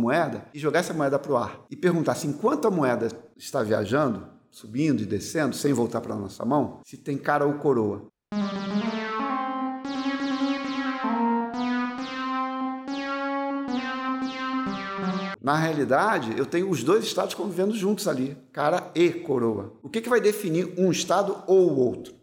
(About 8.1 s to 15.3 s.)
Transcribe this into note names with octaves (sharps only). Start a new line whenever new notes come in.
G#3
G3
G3
G#3
A#3
A3
C#4
C4
C#4
C4
C#4
C#4
C4
C#4
C4
C#4
C4
A3
A#3
B3
C4
C#4
B3
C4
C4
G3
F#3
G3